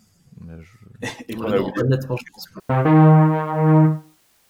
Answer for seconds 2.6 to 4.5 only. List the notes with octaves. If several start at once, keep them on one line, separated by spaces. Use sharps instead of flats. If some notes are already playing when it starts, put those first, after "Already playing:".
C3
D#3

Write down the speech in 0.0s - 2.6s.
Mais je... Et ouais, non, honnêtement, je pense pas.